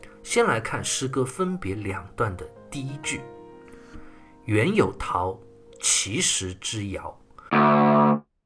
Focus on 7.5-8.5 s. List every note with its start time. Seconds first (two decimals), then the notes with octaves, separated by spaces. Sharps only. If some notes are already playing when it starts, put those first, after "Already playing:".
7.53 D2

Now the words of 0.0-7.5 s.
先来看诗歌分别两段的第一句：“原有桃，其实之遥。”